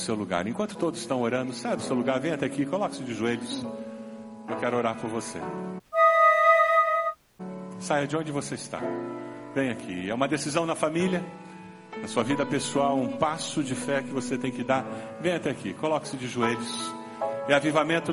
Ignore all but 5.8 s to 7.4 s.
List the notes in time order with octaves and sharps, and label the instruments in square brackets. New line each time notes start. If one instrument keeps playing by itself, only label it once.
[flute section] D#5 E5 D#6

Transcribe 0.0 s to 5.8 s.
seu lugar. Enquanto todos estão orando, saia do seu lugar, venha até aqui, coloque-se de joelhos. Eu quero orar por você.